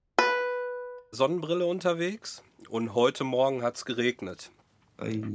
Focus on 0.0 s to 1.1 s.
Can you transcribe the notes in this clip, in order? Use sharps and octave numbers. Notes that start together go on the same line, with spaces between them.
B4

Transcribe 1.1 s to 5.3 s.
Sonnenbrille unterwegs und heute Morgen hat's geregnet.